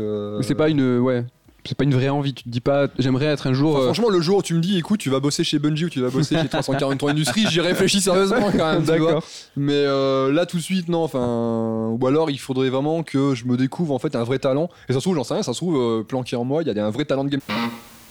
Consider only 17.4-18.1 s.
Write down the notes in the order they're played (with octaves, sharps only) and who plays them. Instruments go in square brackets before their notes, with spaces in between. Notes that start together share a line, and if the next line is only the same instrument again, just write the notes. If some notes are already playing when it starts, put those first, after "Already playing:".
[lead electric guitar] G#2
A#2